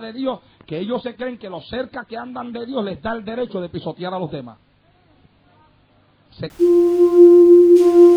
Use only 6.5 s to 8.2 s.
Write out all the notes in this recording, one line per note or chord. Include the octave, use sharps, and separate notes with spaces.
F4
F4